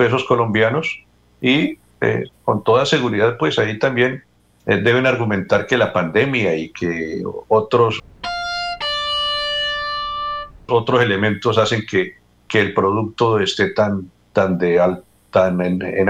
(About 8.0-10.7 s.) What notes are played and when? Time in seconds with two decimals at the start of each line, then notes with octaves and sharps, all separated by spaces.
8.25 F5
8.82 D5